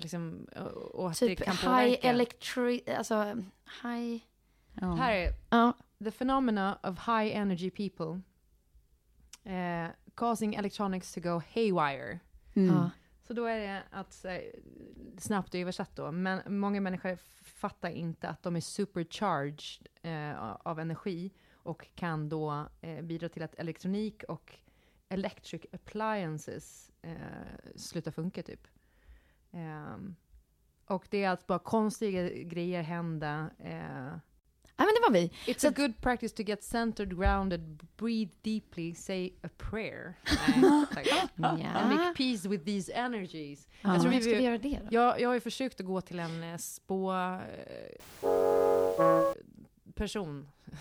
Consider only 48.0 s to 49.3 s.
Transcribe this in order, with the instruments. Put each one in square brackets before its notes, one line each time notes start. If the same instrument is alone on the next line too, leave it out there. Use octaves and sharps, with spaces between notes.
[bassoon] F#2 [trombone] G#4
[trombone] E3 [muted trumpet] C#5